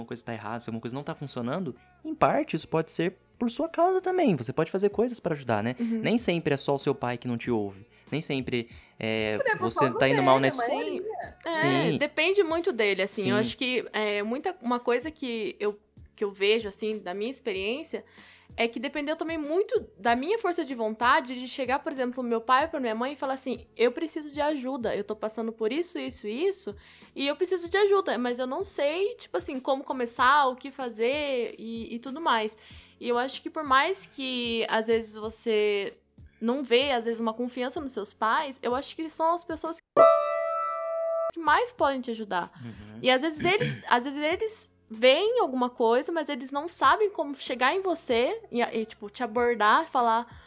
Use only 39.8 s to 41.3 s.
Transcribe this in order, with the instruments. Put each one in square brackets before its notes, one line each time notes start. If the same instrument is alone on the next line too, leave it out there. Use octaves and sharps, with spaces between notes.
[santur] D5 E5 D#6